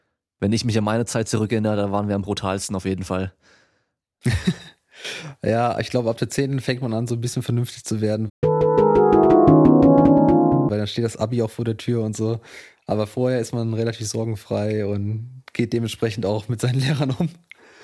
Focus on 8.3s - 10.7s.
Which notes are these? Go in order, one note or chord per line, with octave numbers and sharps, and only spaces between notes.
D#3 A4 B4
A4 B4
G#3 G#4 A#4
F#4 G#4
G#3 E4 F#4
F#4
D#4 F4
D#3 C#4 D#4
B3 C#4
E3 C#4 D#4
D4
C#4 D#4
A3
D#4 F4
C#3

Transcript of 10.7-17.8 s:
weil dann steht das Abi auch vor der Tür und so. Aber vorher ist man relativ sorgenfrei und geht dementsprechend auch mit seinen Lehrern um.